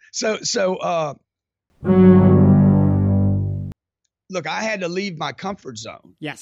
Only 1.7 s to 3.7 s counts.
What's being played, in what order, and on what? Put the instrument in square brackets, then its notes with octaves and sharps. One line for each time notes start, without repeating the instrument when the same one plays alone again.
[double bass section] G1 G2 F#3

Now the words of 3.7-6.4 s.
look, I had to leave my comfort zone yes.